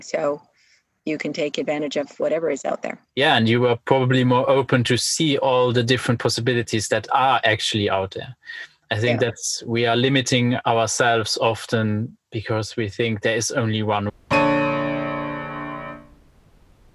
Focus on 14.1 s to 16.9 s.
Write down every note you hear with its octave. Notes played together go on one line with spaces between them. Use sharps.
A#1 D3 C#5 A5 D#7